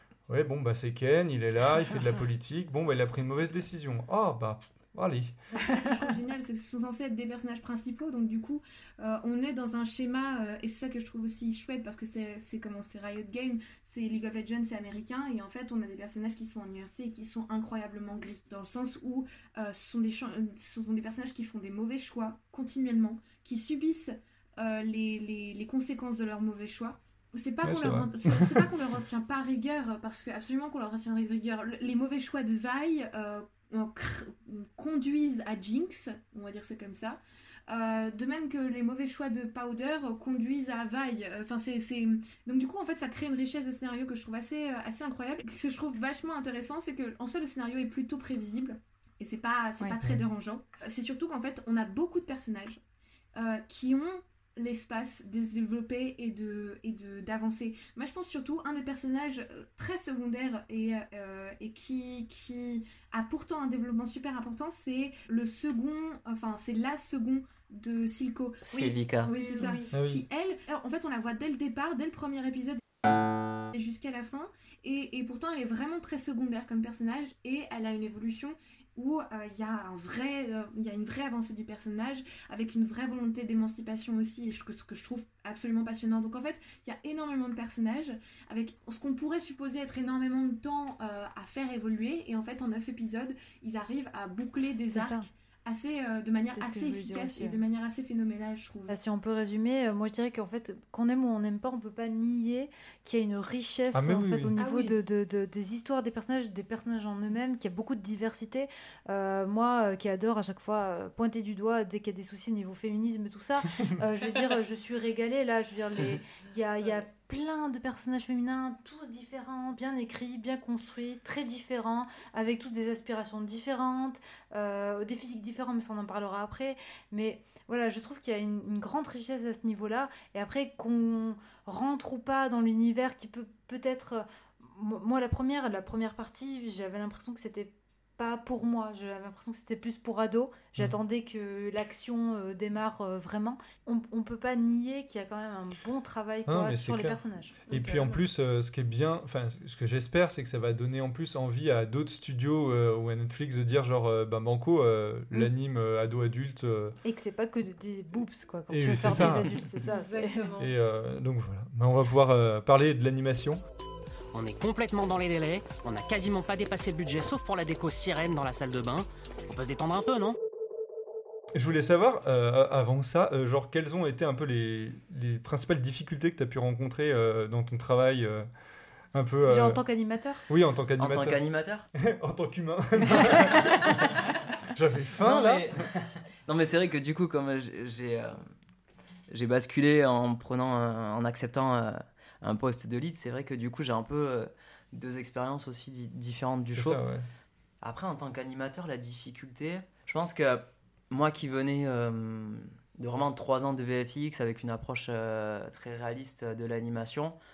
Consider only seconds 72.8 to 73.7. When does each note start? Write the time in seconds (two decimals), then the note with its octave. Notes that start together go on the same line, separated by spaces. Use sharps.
73.04 A2 F#5